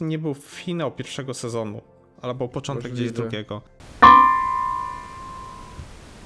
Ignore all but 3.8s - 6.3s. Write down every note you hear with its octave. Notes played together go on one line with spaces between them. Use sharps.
B5 C6 D6 A6